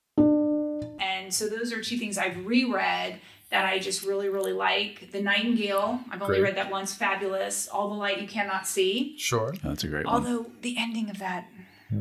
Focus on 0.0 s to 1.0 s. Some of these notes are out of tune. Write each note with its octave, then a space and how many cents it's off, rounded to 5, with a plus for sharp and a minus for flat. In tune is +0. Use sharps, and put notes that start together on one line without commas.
D4 +30